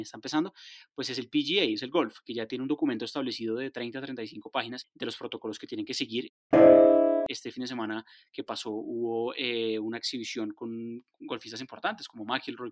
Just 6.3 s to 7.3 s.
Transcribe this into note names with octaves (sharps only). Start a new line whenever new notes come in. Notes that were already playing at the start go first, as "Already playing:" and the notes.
D4 E4 G#4 C5 D5 D#5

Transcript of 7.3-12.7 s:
Este fin de semana que pasó hubo eh, una exhibición con golfistas importantes como McIlroy,